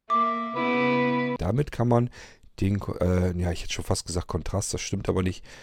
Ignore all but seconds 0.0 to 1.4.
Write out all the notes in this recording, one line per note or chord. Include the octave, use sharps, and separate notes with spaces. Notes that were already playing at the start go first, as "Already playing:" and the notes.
A#3 E5 D6
C#3 B3 E4 B4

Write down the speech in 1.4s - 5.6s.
Damit kann man den, äh, ja, ich hätte schon fast gesagt Kontrast, das stimmt aber nicht,